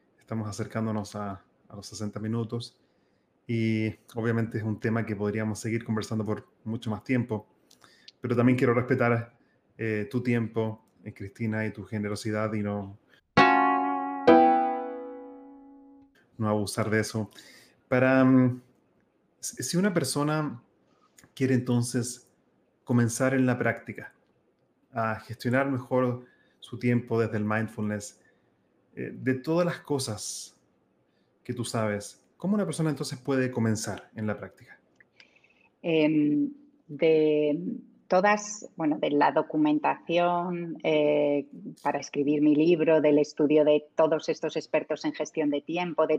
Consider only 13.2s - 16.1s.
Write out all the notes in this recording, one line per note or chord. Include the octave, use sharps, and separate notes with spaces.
C#4 F4 F#4 A5
B3 E4 G5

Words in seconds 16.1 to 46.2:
no abusar de eso. Para, mm, si una persona quiere entonces comenzar en la práctica, a gestionar mejor su tiempo desde el mindfulness, eh, de todas las cosas que tú sabes, ¿cómo una persona entonces puede comenzar en la práctica? Em, de todas, bueno, de la documentación eh, para escribir mi libro, del estudio de todos estos expertos en gestión de tiempo, de